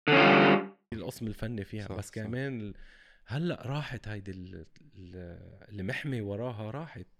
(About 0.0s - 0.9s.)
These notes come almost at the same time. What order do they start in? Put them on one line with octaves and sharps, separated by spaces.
D3 C#4 F4 G3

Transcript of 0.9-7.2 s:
القسم الفني فيها. صح. بس صح. كمان هلأ راحت هيدي اللي محمي وراها راحت.